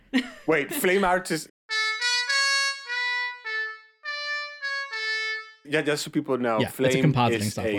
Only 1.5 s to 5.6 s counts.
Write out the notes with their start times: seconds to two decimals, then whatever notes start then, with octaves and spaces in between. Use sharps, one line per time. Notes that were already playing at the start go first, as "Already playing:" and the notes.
1.70 A4
2.00 B4
2.29 C#5
2.87 B4
3.45 A4
4.05 D5
4.62 C#5
4.92 A4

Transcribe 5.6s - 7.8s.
yeah, just so people know. Yeah, it's a Flame compositing is software.